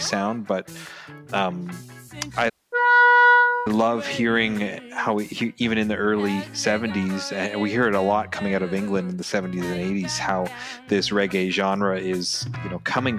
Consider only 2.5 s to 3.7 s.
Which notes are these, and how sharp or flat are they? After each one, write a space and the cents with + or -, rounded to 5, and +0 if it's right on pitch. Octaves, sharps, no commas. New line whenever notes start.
B4 -30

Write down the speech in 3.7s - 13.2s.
love hearing how we, even in the early 70s, and we hear it a lot coming out of England in the 70s and 80s, how this reggae genre is, you know, coming